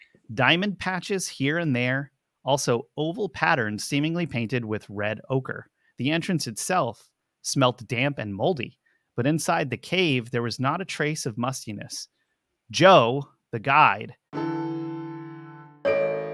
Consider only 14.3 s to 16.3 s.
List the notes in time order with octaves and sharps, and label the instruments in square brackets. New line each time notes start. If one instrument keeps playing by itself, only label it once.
[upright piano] D3 E3 A4
[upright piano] G#1 D#5 D7 [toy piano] A4 C#5